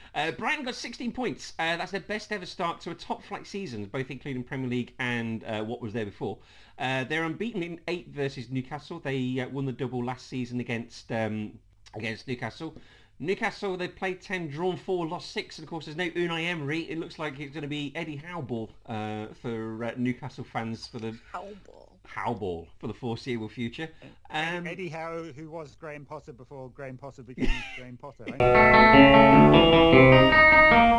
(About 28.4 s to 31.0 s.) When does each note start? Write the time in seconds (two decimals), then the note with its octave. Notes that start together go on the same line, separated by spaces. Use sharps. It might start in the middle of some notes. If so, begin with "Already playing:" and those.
Already playing: B2
28.55 A3
28.74 A3
28.93 C#3
29.14 A3
29.33 D2
29.54 E3
29.73 E3
29.93 C3
30.12 D#4
30.32 D#4
30.52 D#4
30.71 A#3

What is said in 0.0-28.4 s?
Uh, Brighton got 16 points. Uh, that's their best ever start to a top flight season, both including Premier League and uh, what was there before. Uh, they're unbeaten in eight versus Newcastle. They uh, won the double last season against um, against Newcastle. Newcastle—they played 10, drawn 4, lost 6, and of course there's no Unai Emery. It looks like it's going to be Eddie Howball uh, for uh, Newcastle fans for the... Howball. Howball for the foreseeable future. Um, Eddie Howe, who was Graham Potter before Graham Potter became Graham Potter, right?